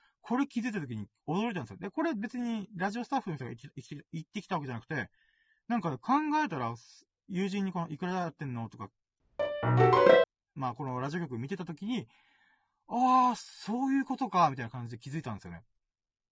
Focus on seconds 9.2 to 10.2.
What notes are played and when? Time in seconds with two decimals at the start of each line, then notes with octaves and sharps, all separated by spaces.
9.39 D5
9.63 B1
9.77 F#4 G4 A4
9.93 B4 C#5 C6
10.06 C5 E5